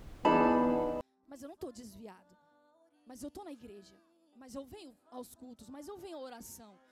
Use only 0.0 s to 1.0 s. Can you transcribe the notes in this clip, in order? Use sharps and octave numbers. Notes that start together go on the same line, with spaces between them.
E3 B3 D4 D#4 G#4 A5 B5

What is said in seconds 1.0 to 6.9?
Mas eu não estou desviado. Mas eu estou na igreja. Mas eu venho aos cultos. Mas eu venho à oração.